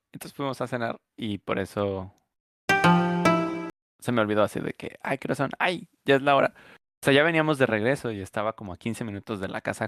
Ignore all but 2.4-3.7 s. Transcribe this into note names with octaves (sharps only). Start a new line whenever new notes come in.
G4
F3
E4